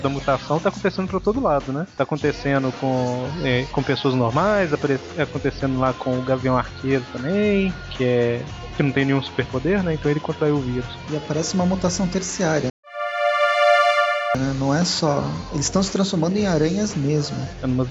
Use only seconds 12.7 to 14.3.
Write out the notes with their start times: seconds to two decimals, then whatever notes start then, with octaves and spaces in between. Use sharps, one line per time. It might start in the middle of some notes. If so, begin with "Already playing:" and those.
12.83 D5 F5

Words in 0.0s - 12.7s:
da mutação, tá acontecendo para todo lado, né? Tá acontecendo com, é, com pessoas normais, acontecendo lá com o Gavião Arqueiro também, que é que não tem nenhum superpoder, né? Então ele contraiu o vírus. E aparece uma mutação terciária,